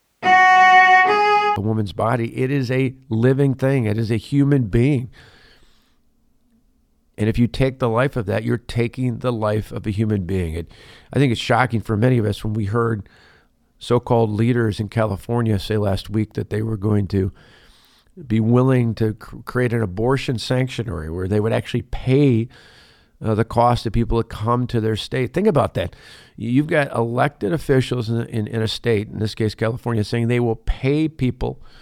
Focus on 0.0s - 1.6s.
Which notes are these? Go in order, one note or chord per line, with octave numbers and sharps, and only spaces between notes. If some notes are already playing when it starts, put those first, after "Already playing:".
F#4
G#4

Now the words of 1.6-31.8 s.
a woman's body. It is a living thing. It is a human being. And if you take the life of that, you're taking the life of a human being. It, I think it's shocking for many of us when we heard so called leaders in California say last week that they were going to be willing to cr- create an abortion sanctuary where they would actually pay uh, the cost of people to come to their state. Think about that. You've got elected officials in, in, in, a state, in this case California, saying they will pay people,